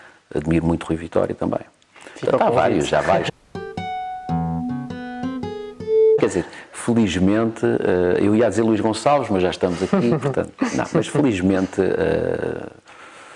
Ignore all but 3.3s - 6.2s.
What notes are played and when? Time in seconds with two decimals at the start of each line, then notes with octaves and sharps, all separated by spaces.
3.55 G4
3.77 F#5
4.29 E2
4.69 C#3
4.90 B3
5.23 C4
5.43 G#4
5.80 A4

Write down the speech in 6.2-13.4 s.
Quer dizer, felizmente, eh, eu ia dizer Luís Gonçalves, mas já estamos aqui, portanto, não, mas felizmente eh,